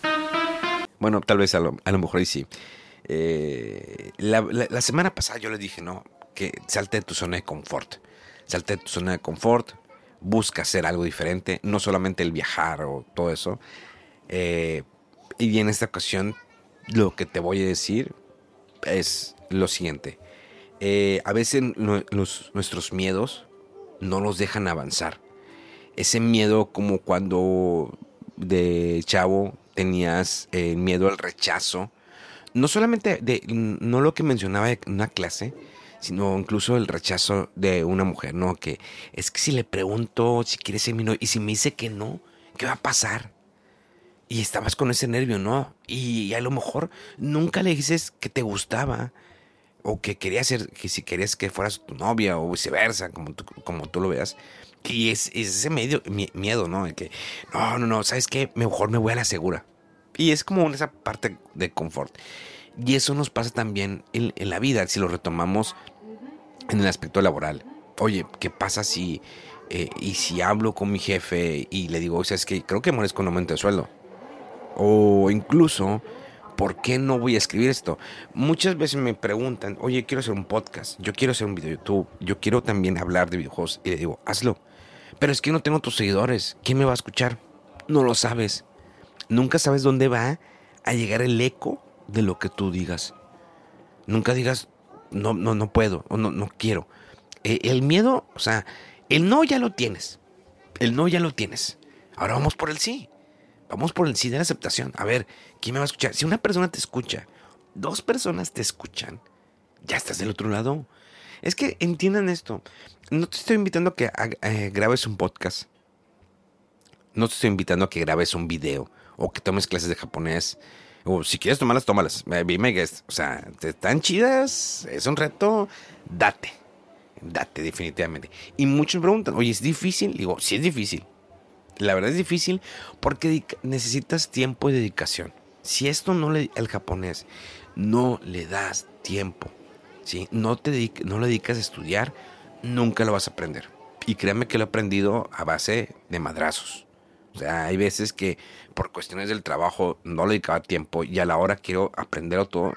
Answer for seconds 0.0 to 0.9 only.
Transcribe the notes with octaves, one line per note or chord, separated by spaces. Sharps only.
D#4
E4
F4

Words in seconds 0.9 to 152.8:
Bueno, tal vez a lo, a lo mejor y sí. Eh, la, semana pasada yo le dije, no, que salte de tu zona de confort. Salte de tu zona de confort, busca hacer algo diferente, no solamente el viajar o todo eso. Eh, y en esta ocasión lo que te voy a decir es lo siguiente. Eh, a veces nuestros miedos no nos dejan avanzar. Ese miedo como cuando de chavo tenías miedo al rechazo no solamente de, no lo que mencionaba en una clase, sino incluso el rechazo de una mujer, ¿no? Que es que si le pregunto si quiere ser mi novio y si me dice que no, ¿qué va a pasar? Y estabas con ese nervio, ¿no? Y, a lo mejor nunca le dices que te gustaba o que querías ser, que si querías que fueras tu novia o viceversa, como tú, como tú lo veas. Y es, ese medio, miedo, ¿no? De que, no, no, no, ¿sabes qué? Mejor me voy a la segura. Y es como esa parte de confort. Y eso nos pasa también en, la vida, si lo retomamos en el aspecto laboral. Oye, ¿qué pasa si... Eh, y si hablo con mi jefe y le digo, o sea, es que creo que merezco un aumento de sueldo. O incluso, ¿por qué no voy a escribir esto? Muchas veces me preguntan, oye, quiero hacer un podcast, yo quiero hacer un video de YouTube, yo quiero también hablar de videojuegos. Y le digo, hazlo. Pero es que no tengo tus seguidores. ¿Quién me va a escuchar? No lo sabes nunca sabes dónde va a llegar el eco de lo que tú digas. Nunca digas, no, no, no puedo, o no, no quiero. E, el miedo, o sea, el no ya lo tienes. El no ya lo tienes. Ahora vamos por el sí. Vamos por el sí de la aceptación. A ver, ¿quién me va a escuchar? Si una persona te escucha, dos personas te escuchan, ya estás del otro lado. Es que entiendan esto. No te estoy invitando a que eh, grabes un podcast. No te estoy invitando a que grabes un video o que tomes clases de japonés. O si quieres tomarlas, tómalas. Be my guest. O sea, están chidas, es un reto, date. Date, definitivamente. Y muchos preguntan, oye, ¿es difícil? Digo, sí es difícil. La verdad es difícil porque necesitas tiempo y dedicación. Si esto no le, el japonés, no le das tiempo, ¿sí? no, te no le dedicas a estudiar, nunca lo vas a aprender. Y créanme que lo he aprendido a base de madrazos. O sea, hay veces que por cuestiones del trabajo no le dedicaba tiempo y a la hora quiero aprenderlo todo,